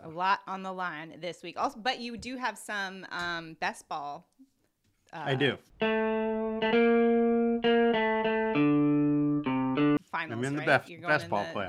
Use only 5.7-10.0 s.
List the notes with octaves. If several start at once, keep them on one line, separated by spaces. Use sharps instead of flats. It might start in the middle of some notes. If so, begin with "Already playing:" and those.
A3
A3
A#3
A#3
A3
A3
D3
C3
D3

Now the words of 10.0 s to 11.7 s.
Finals. I'm in right? the best, You're going best in ball the, playoffs.